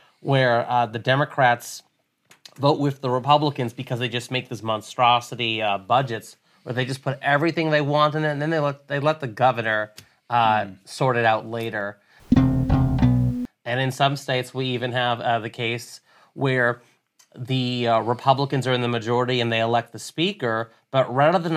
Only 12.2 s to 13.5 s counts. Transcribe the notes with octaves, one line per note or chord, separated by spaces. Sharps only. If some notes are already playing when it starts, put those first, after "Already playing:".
B3
E1 D2 C3 C4
E1 D2 C3
B1 B2 B3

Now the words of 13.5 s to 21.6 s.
And in some states, we even have uh, the case where the uh, Republicans are in the majority and they elect the speaker, but rather than